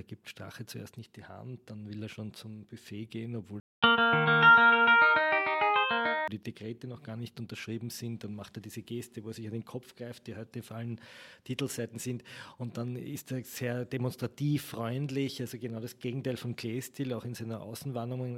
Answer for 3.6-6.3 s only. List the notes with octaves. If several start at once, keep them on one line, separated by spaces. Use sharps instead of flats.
A#3
A#3
D#3
A#3
A#4
A#3
A#4
A#4
D#4
D#4
G4
D#4
G#4
C5
A#3
D#4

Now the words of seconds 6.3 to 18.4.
die Dekrete noch gar nicht unterschrieben sind. Dann macht er diese Geste, wo er sich an den Kopf greift, die heute auf allen Titelseiten sind. Und dann ist er sehr demonstrativ, freundlich, also genau das Gegenteil von Kleestil, auch in seiner Außenwarnung.